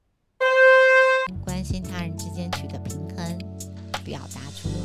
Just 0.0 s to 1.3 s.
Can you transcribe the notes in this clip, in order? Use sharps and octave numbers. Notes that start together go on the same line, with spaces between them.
C5